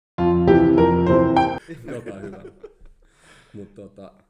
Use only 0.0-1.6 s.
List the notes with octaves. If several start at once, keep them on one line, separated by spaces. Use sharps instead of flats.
F2 F4
C3 E3 G4
F2 A#4
C3 E3 C5
G5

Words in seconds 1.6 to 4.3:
Jotain hyvää. Mutta tota,